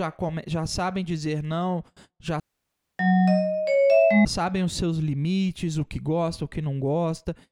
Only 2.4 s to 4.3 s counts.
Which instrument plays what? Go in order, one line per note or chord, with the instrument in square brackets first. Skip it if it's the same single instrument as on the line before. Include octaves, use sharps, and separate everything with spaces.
[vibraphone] F#3
D#5
C#5
E5
G#3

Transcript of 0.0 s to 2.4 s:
já, come, já sabem dizer não, já